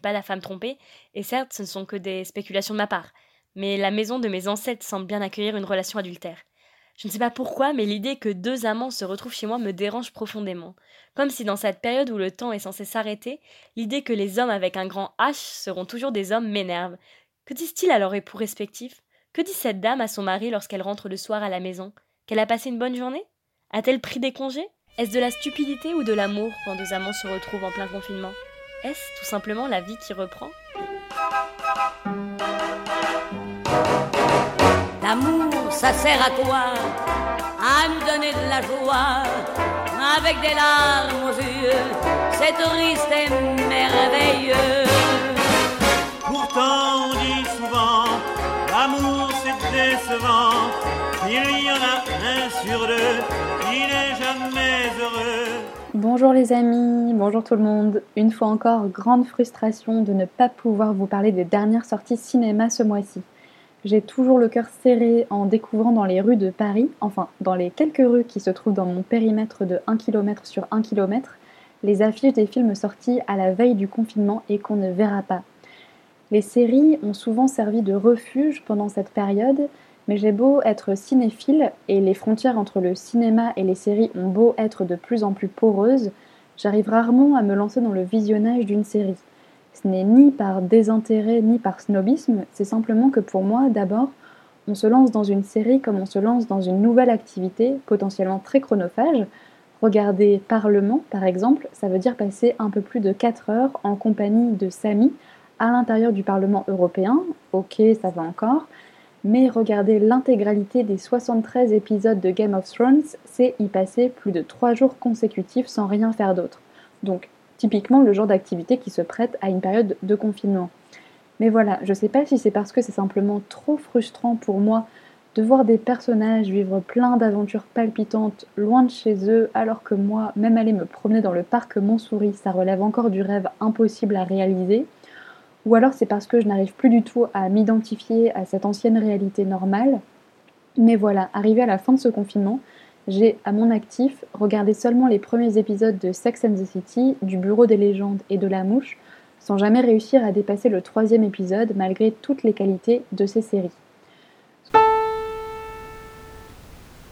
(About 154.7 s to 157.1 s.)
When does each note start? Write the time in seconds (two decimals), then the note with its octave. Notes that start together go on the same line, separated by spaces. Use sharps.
154.74 A4 A5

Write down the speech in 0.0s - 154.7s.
pas la femme trompée, et certes ce ne sont que des spéculations de ma part, mais la maison de mes ancêtres semble bien accueillir une relation adultère. Je ne sais pas pourquoi, mais l'idée que deux amants se retrouvent chez moi me dérange profondément. Comme si dans cette période où le temps est censé s'arrêter, l'idée que les hommes avec un grand H seront toujours des hommes m'énerve. Que disent-ils à leurs époux respectifs Que dit cette dame à son mari lorsqu'elle rentre le soir à la maison? Qu'elle a passé une bonne journée? A-t-elle pris des congés? Est-ce de la stupidité ou de l'amour quand deux amants se retrouvent en plein confinement? Est-ce tout simplement la vie qui reprend? L'amour, ça sert à quoi? À nous donner de la joie, avec des larmes aux yeux, c'est triste et merveilleux. Pourtant on dit souvent, l'amour c'est décevant, il y en a un sur deux qui n'est jamais heureux. Bonjour les amis, bonjour tout le monde. Une fois encore, grande frustration de ne pas pouvoir vous parler des dernières sorties cinéma ce mois-ci. J'ai toujours le cœur serré en découvrant dans les rues de Paris, enfin dans les quelques rues qui se trouvent dans mon périmètre de 1 km sur 1 km, les affiches des films sortis à la veille du confinement et qu'on ne verra pas. Les séries ont souvent servi de refuge pendant cette période, mais j'ai beau être cinéphile et les frontières entre le cinéma et les séries ont beau être de plus en plus poreuses, j'arrive rarement à me lancer dans le visionnage d'une série. Ce n'est ni par désintérêt ni par snobisme, c'est simplement que pour moi, d'abord, on se lance dans une série comme on se lance dans une nouvelle activité, potentiellement très chronophage. Regarder Parlement, par exemple, ça veut dire passer un peu plus de 4 heures en compagnie de Samy à l'intérieur du Parlement européen. Ok, ça va encore. Mais regarder l'intégralité des 73 épisodes de Game of Thrones, c'est y passer plus de 3 jours consécutifs sans rien faire d'autre. Donc typiquement le genre d'activité qui se prête à une période de confinement. Mais voilà, je sais pas si c'est parce que c'est simplement trop frustrant pour moi de voir des personnages vivre plein d'aventures palpitantes loin de chez eux, alors que moi, même aller me promener dans le parc Montsouris, ça relève encore du rêve impossible à réaliser, ou alors c'est parce que je n'arrive plus du tout à m'identifier à cette ancienne réalité normale. Mais voilà, arrivé à la fin de ce confinement, j'ai à mon actif regardé seulement les premiers épisodes de Sex and the City, du Bureau des légendes et de La Mouche, sans jamais réussir à dépasser le troisième épisode malgré toutes les qualités de ces séries. Ce